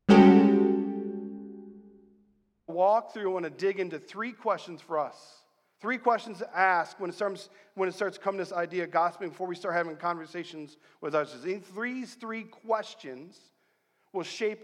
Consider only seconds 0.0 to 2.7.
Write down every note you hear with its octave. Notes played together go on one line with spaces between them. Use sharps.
G3 G#3 C#4 F#4 G4 A4